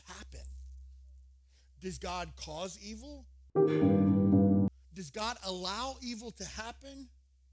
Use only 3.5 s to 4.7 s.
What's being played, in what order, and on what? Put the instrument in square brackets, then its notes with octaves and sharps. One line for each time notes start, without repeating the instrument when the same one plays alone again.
[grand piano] D#3 G4
G2
G2
G2